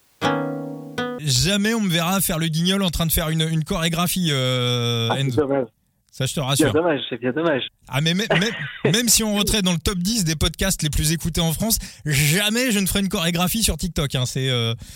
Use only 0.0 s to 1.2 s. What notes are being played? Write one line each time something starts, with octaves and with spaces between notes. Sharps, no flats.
D#3 A#3 B3 C#4
B3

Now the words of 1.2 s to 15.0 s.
jamais on me verra faire le guignol en train de faire une, une chorégraphie. Euh, ah. Ça, je te rassure. C'est bien dommage, c'est bien dommage. Ah, mais même, même, même si on rentrait dans le top 10 des podcasts les plus écoutés en France, jamais je ne ferai une chorégraphie sur TikTok. Hein. C'est, euh,